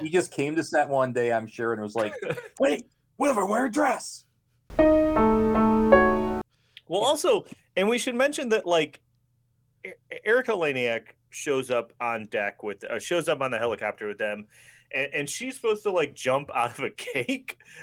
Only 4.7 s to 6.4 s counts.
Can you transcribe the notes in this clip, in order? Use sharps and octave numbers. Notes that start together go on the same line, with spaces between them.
D#4 D#5
A3 A4
A3 A4
F#4 C#5